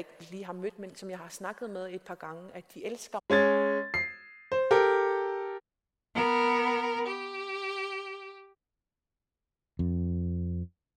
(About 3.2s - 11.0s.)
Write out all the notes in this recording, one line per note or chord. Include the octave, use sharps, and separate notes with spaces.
G#3 C#4 G#6 A6
C7
C5
G4 A4 A#4
B3 A#4
G4
F2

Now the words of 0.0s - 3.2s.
ikke lige har mødt, men som jeg har snakket med et par gange, at de elsker